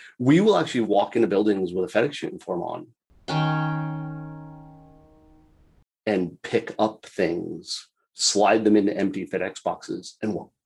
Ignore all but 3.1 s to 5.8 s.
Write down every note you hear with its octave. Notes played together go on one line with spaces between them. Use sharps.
D#3 C#4 G5